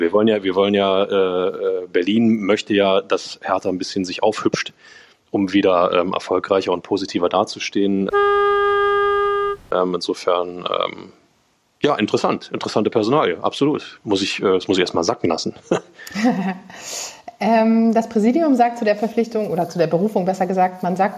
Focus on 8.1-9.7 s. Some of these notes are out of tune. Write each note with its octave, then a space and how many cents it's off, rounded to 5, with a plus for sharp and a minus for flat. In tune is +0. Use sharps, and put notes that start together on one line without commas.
G#4 -40